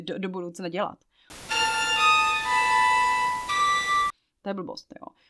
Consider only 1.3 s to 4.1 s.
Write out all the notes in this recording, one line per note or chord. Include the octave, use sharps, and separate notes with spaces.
A5 F6
D#6
B5
D6 B6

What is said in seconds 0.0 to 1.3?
do, do budoucna dělat.